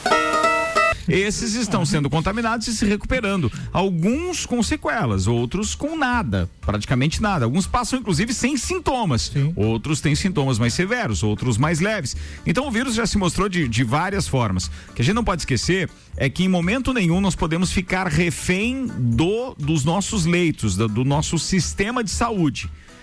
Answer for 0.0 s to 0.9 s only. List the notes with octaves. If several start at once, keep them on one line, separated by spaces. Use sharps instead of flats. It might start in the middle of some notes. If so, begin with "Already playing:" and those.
F#5
D#4 A#4 D#5 E5
D#5
E5
D#5 E5